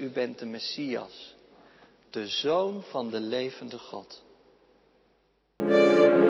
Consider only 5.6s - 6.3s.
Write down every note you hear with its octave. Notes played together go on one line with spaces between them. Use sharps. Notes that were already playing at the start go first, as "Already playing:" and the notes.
Already playing: D3 F3 G#3 C#4
D5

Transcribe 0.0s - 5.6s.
u bent de Messias, de zoon van de levende God.